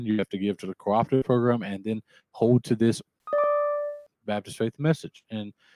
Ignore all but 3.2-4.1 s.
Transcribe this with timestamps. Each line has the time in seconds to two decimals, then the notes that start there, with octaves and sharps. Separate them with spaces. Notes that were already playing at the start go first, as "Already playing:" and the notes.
3.27 D#6
3.33 D5
3.38 D6
3.44 D5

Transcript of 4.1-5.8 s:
Baptist faith message. And